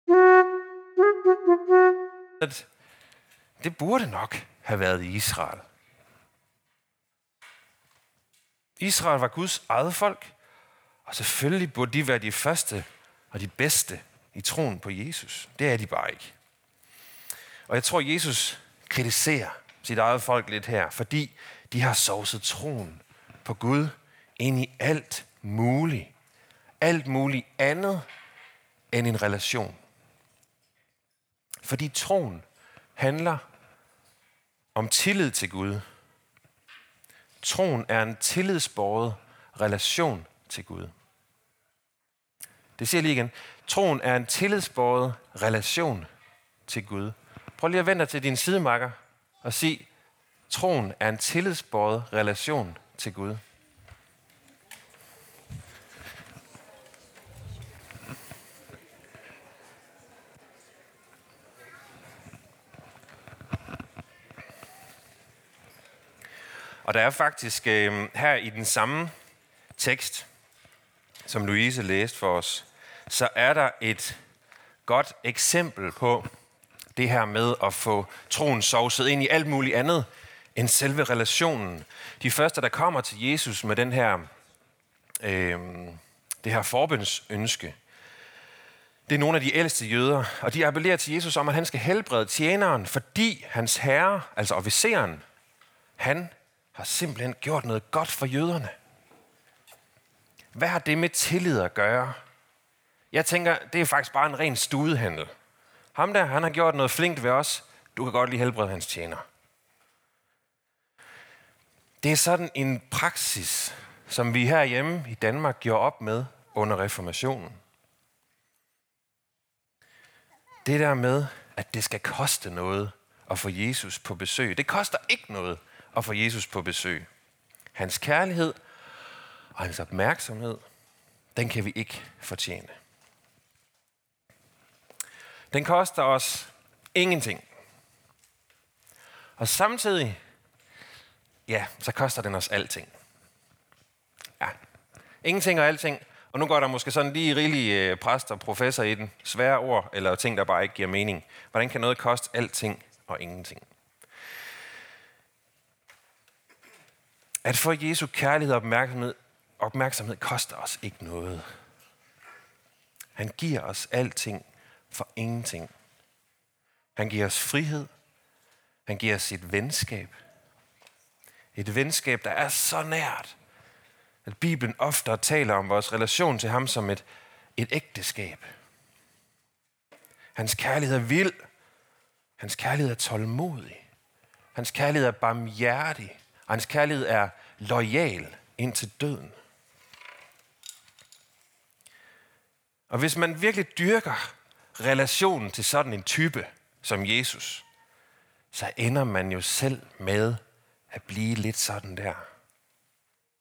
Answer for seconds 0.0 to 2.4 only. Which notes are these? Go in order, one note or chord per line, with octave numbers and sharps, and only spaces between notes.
F4
F#4
F#4
G#4
F#4
F4
F#4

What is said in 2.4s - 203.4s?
at det burde nok have været i Israel. Israel var Guds eget folk, og selvfølgelig burde de være de første og de bedste i troen på Jesus. Det er de bare ikke. Og jeg tror, Jesus kritiserer sit eget folk lidt her, fordi de har sovset troen på Gud ind i alt muligt. Alt muligt andet end en relation. Fordi troen handler om tillid til Gud. Troen er en tillidsbåret relation til Gud. Det siger jeg lige igen. Troen er en tillidsbåret relation til Gud. Prøv lige at vende dig til din sidemarker og sig, troen er en tillidsbåret relation til Gud. Og der er faktisk øh, her i den samme tekst, som Louise læste for os, så er der et godt eksempel på det her med at få troen sovset ind i alt muligt andet end selve relationen. De første, der kommer til Jesus med den her, øh, det her forbundsønske, det er nogle af de ældste jøder, og de appellerer til Jesus om, at han skal helbrede tjeneren, fordi hans herre, altså officeren, han har simpelthen gjort noget godt for jøderne. Hvad har det med tillid at gøre? Jeg tænker, det er faktisk bare en ren studehandel. Ham der, han har gjort noget flinkt ved os. Du kan godt lige helbrede hans tjener. Det er sådan en praksis, som vi herhjemme i Danmark gjorde op med under reformationen. Det der med, at det skal koste noget at få Jesus på besøg. Det koster ikke noget at få Jesus på besøg. Hans kærlighed og hans opmærksomhed, den kan vi ikke fortjene. Den koster os ingenting. Og samtidig, ja, så koster den os alting. Ja, ingenting og alting. Og nu går der måske sådan lige rigelig præster præst og professor i den. Svære ord, eller ting, der bare ikke giver mening. Hvordan kan noget koste alting og ingenting? At få Jesu kærlighed og opmærksomhed, opmærksomhed koster os ikke noget. Han giver os alting for ingenting. Han giver os frihed. Han giver os sit venskab. Et venskab, der er så nært, at Bibelen ofte taler om vores relation til ham som et, et ægteskab. Hans kærlighed er vild. Hans kærlighed er tålmodig. Hans kærlighed er barmhjertig. Og hans kærlighed er lojal indtil døden. Og hvis man virkelig dyrker relationen til sådan en type som Jesus, så ender man jo selv med at blive lidt sådan der.